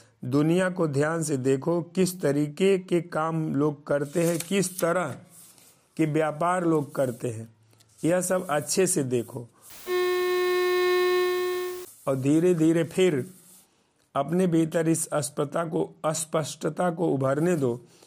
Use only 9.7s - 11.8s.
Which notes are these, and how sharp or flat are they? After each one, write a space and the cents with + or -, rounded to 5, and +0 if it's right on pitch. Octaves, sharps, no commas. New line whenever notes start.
F#4 -40